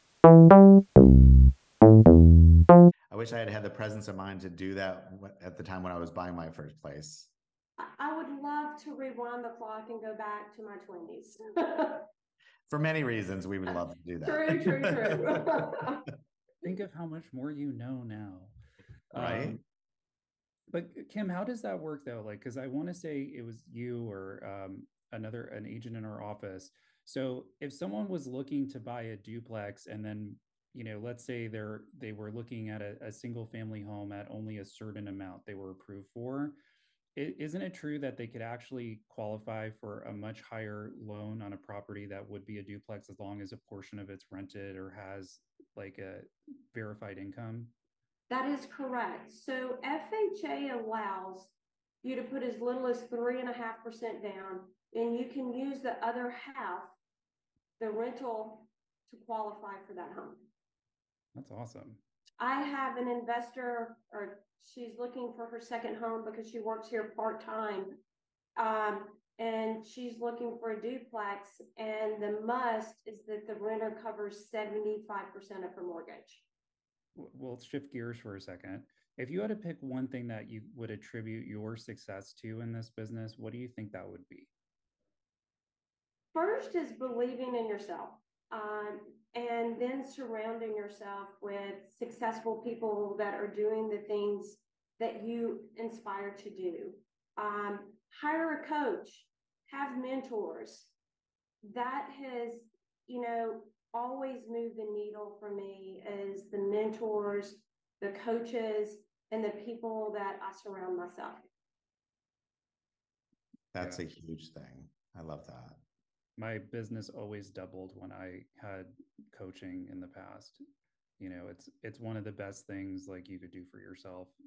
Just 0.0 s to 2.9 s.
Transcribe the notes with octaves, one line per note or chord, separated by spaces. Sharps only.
E3
G3
C2
A2
E2
F3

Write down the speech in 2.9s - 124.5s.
I wish I had had the presence of mind to do that at the time when I was buying my first place. I would love to rewind the clock and go back to my 20s. For many reasons, we would love to do that. true, true, true. think of how much more you know now. Right. Um, but Kim, how does that work though? Like, because I want to say it was you or um, another an agent in our office. So if someone was looking to buy a duplex and then you know let's say they're they were looking at a, a single family home at only a certain amount they were approved for isn't it true that they could actually qualify for a much higher loan on a property that would be a duplex as long as a portion of it's rented or has like a verified income? That is correct. So FHA allows you to put as little as three and a half percent down, and you can use the other half, the rental, to qualify for that home. That's awesome. I have an investor, or she's looking for her second home because she works here part time. Um, and she's looking for a duplex, and the must is that the renter covers 75% of her mortgage. We'll shift gears for a second. If you had to pick one thing that you would attribute your success to in this business, what do you think that would be? First is believing in yourself. Um, and then surrounding yourself with successful people that are doing the things that you inspire to do. Um, hire a coach, have mentors. That has, you know, always move the needle for me is the mentors, the coaches, and the people that I surround myself. That's a huge thing. I love that my business always doubled when I had coaching in the past. You know, it's it's one of the best things like you could do for yourself